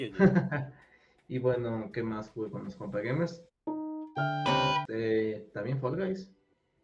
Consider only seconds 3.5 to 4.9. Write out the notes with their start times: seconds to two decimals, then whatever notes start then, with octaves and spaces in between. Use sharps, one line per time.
3.67 D#4
4.16 D3 E5 G5 F6
4.46 C#2 C3 C4 B4